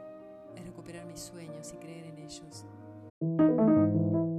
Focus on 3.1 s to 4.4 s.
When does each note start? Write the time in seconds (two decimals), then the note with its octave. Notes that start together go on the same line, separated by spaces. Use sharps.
3.21 E3
3.39 E3 D#4
3.49 B3
3.58 E3 A3
3.67 D#4
3.76 G#2
3.94 E3
4.13 E4